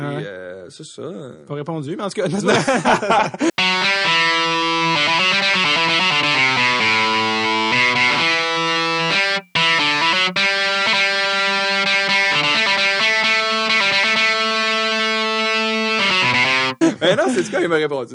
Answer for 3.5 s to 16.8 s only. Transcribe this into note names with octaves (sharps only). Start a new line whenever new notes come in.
F#3
G3
E3
D3
E3
F#3
G3
G3
F#3
D3
E3
E3
F#3
D3
D3
C3
B2
A2
B2
B2
D3
E3
G3
E3
D3
E3
F#3
G3
A3
G3
G3
G3
D3
D3
A3
G3
G3
A3
A3
A3
G3
G3
A3
A3
G3
F#3
B2
B2
C3